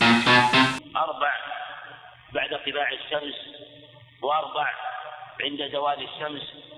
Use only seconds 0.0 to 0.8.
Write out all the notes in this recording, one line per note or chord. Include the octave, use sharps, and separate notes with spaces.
A#2
B2
C3